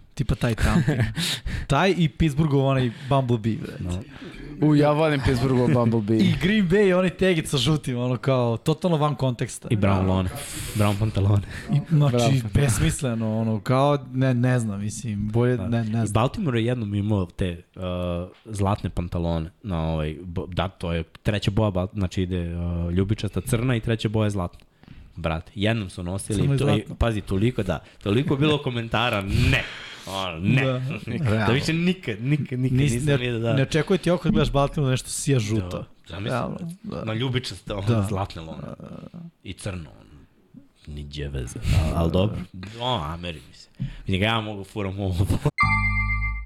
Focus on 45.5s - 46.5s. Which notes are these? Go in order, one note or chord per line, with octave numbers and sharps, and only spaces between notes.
G#1 D6 C7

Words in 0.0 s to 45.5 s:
Tipa taj Trump. taj i Pittsburghov onaj Bumblebee, bre. No. U, ja volim Pittsburghov Bumblebee. I Green Bay, onaj tegit sa žutim, ono kao, totalno van konteksta. I brown lone, brown pantalone. I, znači, brown. besmisleno, ono, kao, ne, ne znam, mislim, bolje, da. ne, ne znam. I Baltimore je jednom imao te uh, zlatne pantalone, na ovaj, da, to je treća boja, znači ide uh, ljubičasta crna i treća boja je zlatna. Brate, jednom su nosili, to, pazi, toliko da, toliko bilo komentara, ne, Ono, ne. Da, da više nikad, nikad, nikad Nis, nisam ne, vidio da... Ne očekuje ti oko da gledaš Baltimore nešto sija žuto. Da, zamislim, da. na ljubičaste, ono, da. zlatne lone. I crno, niđe veze. Ali al dobro, o, Ameri mi se. Mislim, ja mogu furam ovo